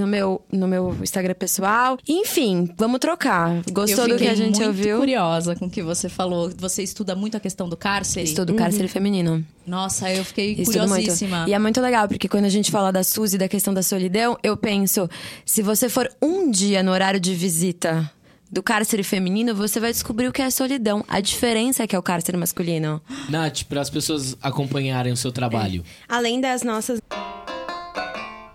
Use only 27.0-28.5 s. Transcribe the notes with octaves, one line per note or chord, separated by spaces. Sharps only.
G3 G#3 F4
C4 E4 F4
F4
F3 C5 E5 F#5
A3 F4 G4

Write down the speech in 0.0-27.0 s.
no meu, no meu Instagram pessoal. Enfim, vamos trocar. Gostou do que a gente muito ouviu? curiosa com o que você falou. Você estuda muito a questão do cárcere? Estudo cárcere feminino. Nossa, eu fiquei Estudo curiosíssima. muito. E é muito legal, porque quando a gente fala da Suzy, da questão da solidão, eu penso, se você for um dia no horário de visita do cárcere feminino, você vai descobrir o que é solidão. A diferença é que é o cárcere masculino. Nath, para as pessoas acompanharem o seu trabalho. Além das nossas